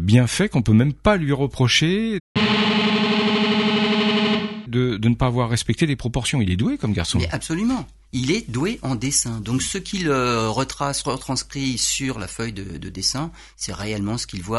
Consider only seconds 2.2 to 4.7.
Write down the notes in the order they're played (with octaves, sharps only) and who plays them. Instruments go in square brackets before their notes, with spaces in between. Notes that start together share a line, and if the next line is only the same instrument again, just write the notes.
[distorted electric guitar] G#3 A3